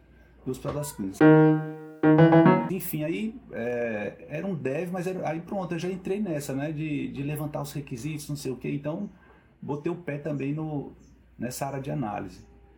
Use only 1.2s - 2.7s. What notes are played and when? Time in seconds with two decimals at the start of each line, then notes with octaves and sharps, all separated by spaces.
1.21 D#3
2.03 D#3
2.18 E3
2.32 E3
2.46 F#3